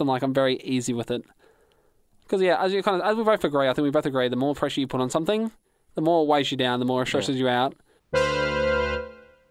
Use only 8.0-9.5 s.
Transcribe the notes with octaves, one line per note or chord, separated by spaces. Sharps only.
D2 B4 C5 F6